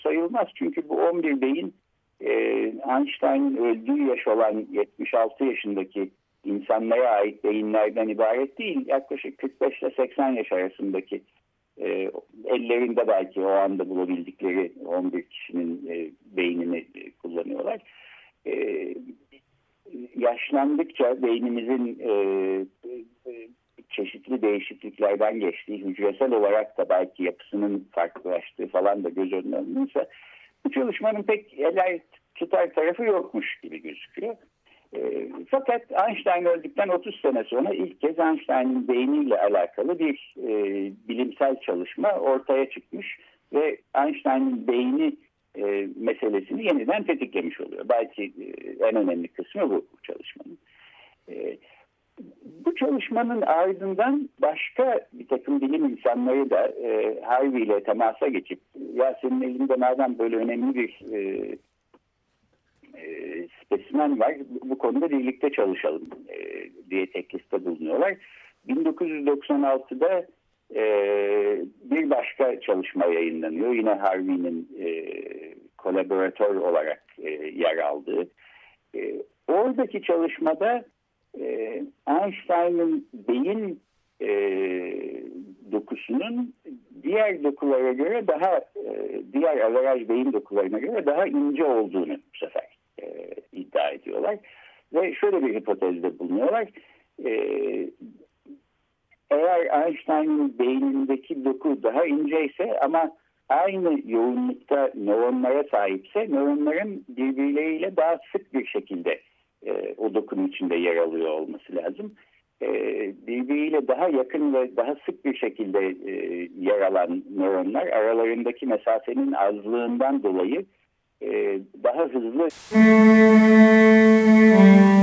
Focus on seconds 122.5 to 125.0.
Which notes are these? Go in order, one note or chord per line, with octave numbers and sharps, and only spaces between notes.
A3
A3
A3
A3
G3